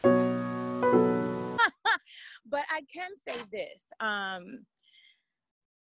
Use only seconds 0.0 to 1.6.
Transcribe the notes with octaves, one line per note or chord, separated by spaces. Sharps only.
B2 F#3 C#5
B4
B2 F#3 A4